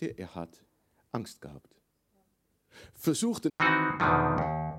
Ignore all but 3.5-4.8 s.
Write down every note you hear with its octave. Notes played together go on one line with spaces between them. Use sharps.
D#3 E3 C4 D#4 F#4
E2 B2 D3 D#3 F3
D#2